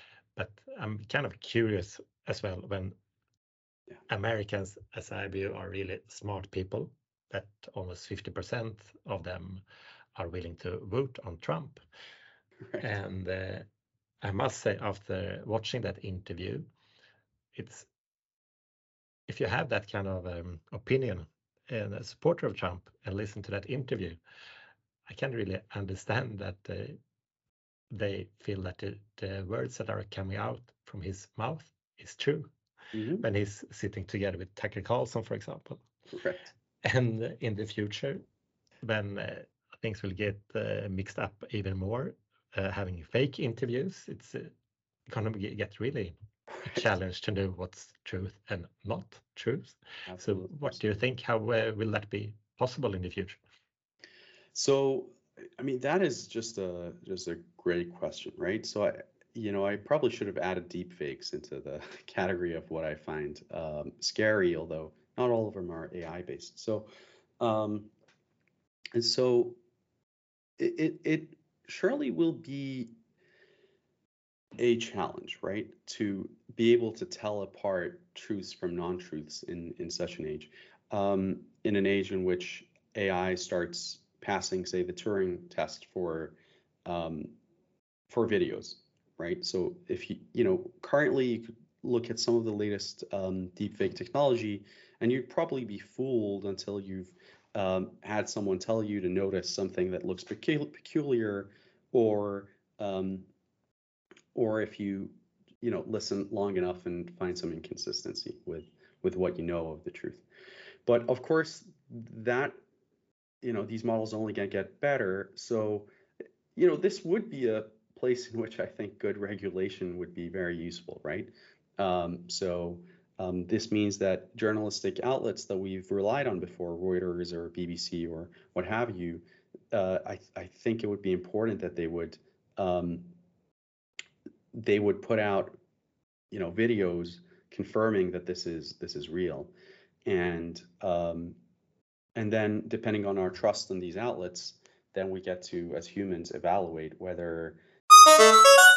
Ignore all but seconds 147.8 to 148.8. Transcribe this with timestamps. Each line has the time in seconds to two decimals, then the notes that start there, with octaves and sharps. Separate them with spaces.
147.91 D#6
148.06 D#4
148.19 A3
148.32 E6
148.45 C#5
148.58 F#5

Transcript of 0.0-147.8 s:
But I'm kind of curious as well when Yeah. Americans, as I view, are really smart people, that almost 50% of them are willing to vote on Trump. Right. And uh, I must say, after watching that interview, it's if you have that kind of um, opinion and a supporter of Trump and listen to that interview, I can't really understand that uh, they feel that the, the words that are coming out from his mouth is true Mhm, when he's sitting together with Tucker Carlson, for example. Correct. And in the future, when uh, things will get uh, mixed up even more, uh, having fake interviews, it's uh, going to get really a challenge to know what's truth and not truth. So, what do you think? How uh, will that be possible in the future? So, I mean, that is just a just a great question, right? So, I, you know, I probably should have added deepfakes into the category of what I find um, scary, although not all of them are AI based. So, um, and so it, it it surely will be a challenge, right, to be able to tell apart truths from non-truths in in such an age, um, in an age in which AI starts passing, say, the Turing test for um, for videos, right? So if you you know currently you could look at some of the latest um, deepfake technology, and you'd probably be fooled until you've um, had someone tell you to notice something that looks pecu- peculiar, or um, or if you you know listen long enough and find some inconsistency with with what you know of the truth. But of course, that you know these models only get get better. So you know this would be a place in which I think good regulation would be very useful, right? Um, so um, this means that journalistic outlets that we've relied on before, Reuters or BBC or what have you, uh, I, I think it would be important that they would um, they would put out you know videos confirming that this is this is real, and um, and then depending on our trust in these outlets, then we get to as humans evaluate whether